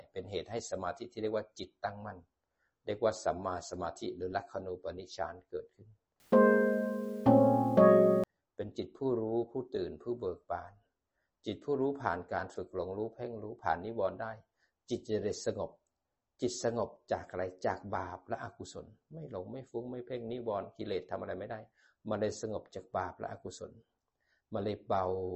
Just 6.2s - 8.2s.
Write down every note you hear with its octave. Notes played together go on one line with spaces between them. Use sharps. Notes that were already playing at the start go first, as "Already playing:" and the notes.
G#3 A#3 C5
A#2 A3 C4 C#4
F#3 G#3 C#5 D#5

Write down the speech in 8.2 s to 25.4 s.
เป็นจิตผู้รู้ผู้ตื่นผู้เบิกบานจิตผู้รู้ผ่านการฝึกหลงรู้เพ่งรู้ผ่านนิวรณ์ได้จิตจะได้สงบจิตสงบจากอะไรจากบาปและอกุศล ไม่หลงไม่ฟุ้งไม่เพ่งนิวรณ์กิเลสทำอะไรไม่ได้มาเลยสงบจากบาปและอกุศลมาเลยเบา